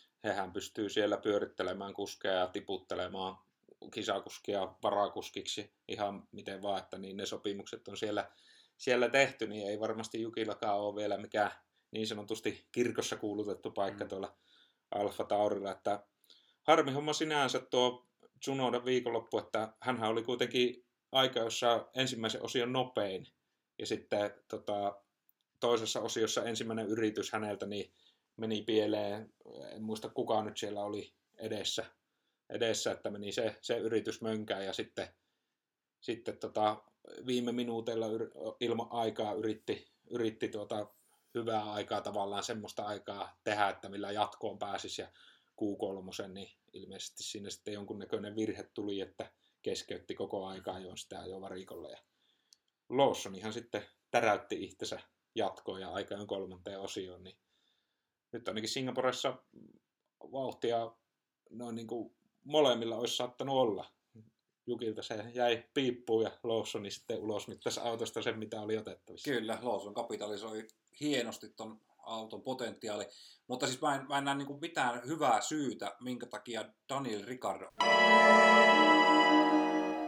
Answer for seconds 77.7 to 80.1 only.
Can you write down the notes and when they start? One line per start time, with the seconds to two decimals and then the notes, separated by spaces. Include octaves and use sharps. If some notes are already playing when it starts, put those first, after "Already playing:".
77.80 F#3 A3 A#3 D5 E5 G#5 B5
78.74 D#4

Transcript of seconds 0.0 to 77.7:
hehän pystyy siellä pyörittelemään kuskeja ja tiputtelemaan kisakuskia varakuskiksi ihan miten vaan, että niin ne sopimukset on siellä, siellä tehty, niin ei varmasti Jukillakaan ole vielä mikään niin sanotusti kirkossa kuulutettu paikka mm. tuolla Alfa Taurilla, että harmi homma sinänsä tuo Junoda viikonloppu, että hän oli kuitenkin aika, jossa ensimmäisen osion nopein, ja sitten tota, toisessa osiossa ensimmäinen yritys häneltä niin meni pieleen, en muista kuka nyt siellä oli edessä, edessä että meni se, se yritys mönkään ja sitten, sitten tota, viime minuuteilla ilman aikaa yritti, yritti tuota hyvää aikaa tavallaan semmoista aikaa tehdä, että millä jatkoon pääsisi ja Q3, niin ilmeisesti siinä sitten jonkunnäköinen virhe tuli, että keskeytti koko aikaa jo sitä jo varikolle ja Lawson sitten täräytti itsensä jatkoon ja aikaan kolmanteen osioon, niin nyt ainakin Singaporessa vauhtia noin niin kuin molemmilla olisi saattanut olla. Jukilta se jäi piippuun ja Lawsoni sitten ulos tässä autosta sen, mitä oli otettavissa. Kyllä, Lawson kapitalisoi hienosti ton auton potentiaali. Mutta siis mä en, mä en näe niin mitään hyvää syytä, minkä takia Daniel Ricardo